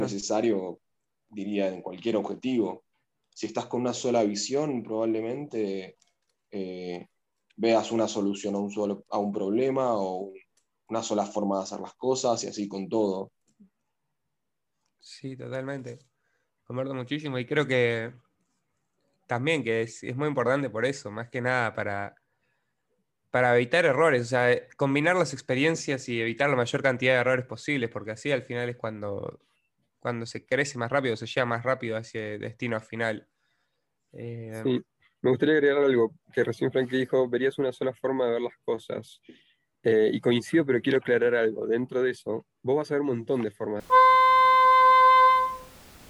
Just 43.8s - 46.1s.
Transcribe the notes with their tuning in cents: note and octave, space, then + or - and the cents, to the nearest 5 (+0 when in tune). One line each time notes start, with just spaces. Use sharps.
C5 -25